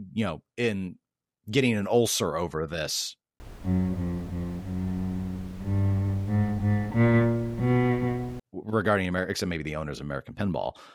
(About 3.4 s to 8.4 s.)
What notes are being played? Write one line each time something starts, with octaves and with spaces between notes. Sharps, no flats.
F#2
F2
F2
F#2
G2
G#2
G#2
A#2
B2